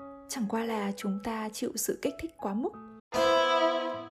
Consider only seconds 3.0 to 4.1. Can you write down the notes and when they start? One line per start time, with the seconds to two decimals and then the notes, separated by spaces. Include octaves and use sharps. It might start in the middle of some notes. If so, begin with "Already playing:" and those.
3.14 B3 E4 C5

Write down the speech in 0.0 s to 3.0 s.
Chẳng qua là chúng ta chịu sự kích thích quá mức,